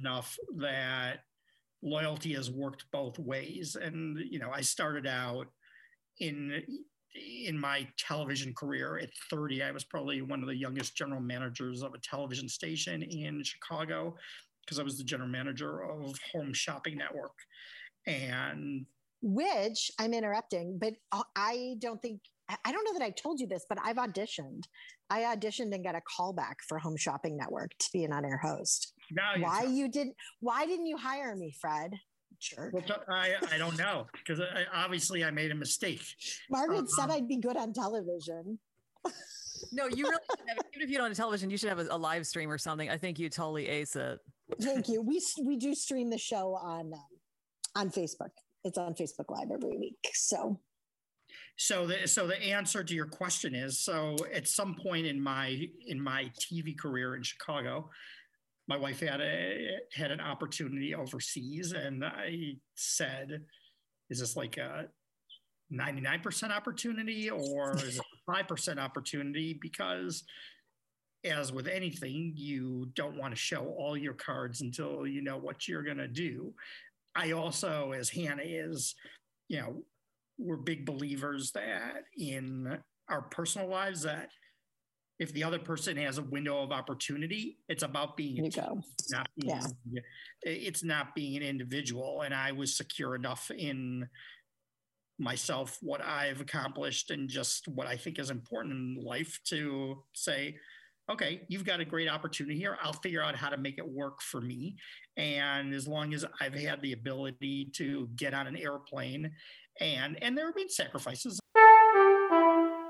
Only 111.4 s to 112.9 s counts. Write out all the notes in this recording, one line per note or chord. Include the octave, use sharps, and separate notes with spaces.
A4
G4
E4